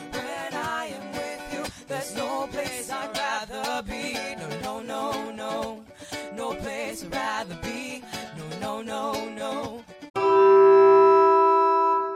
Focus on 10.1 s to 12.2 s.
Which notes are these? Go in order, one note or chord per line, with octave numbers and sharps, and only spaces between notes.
E4 G4 E6